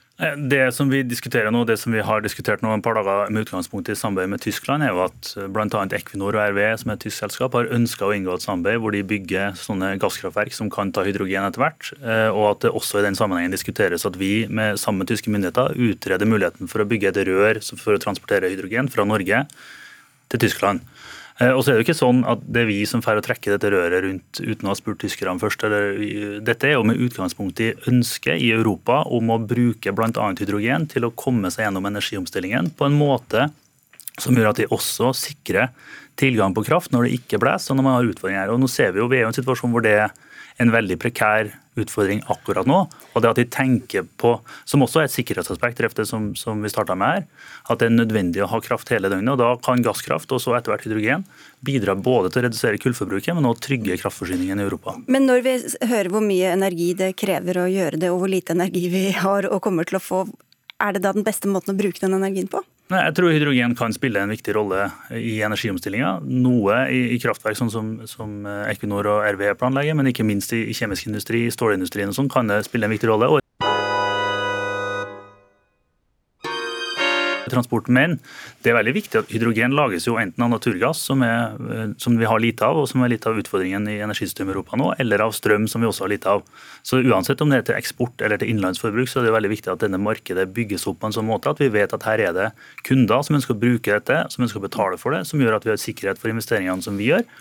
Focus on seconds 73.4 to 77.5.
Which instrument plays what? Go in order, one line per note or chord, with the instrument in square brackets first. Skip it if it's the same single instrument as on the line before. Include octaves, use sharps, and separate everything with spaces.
[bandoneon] G#2 B4 D#6 [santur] G3 F4 G#4 [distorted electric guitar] B5
[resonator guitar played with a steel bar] F4 F#4 A#4 [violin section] D#6 G6
[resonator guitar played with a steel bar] G3 D4 [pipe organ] F4 A#5 [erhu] C#5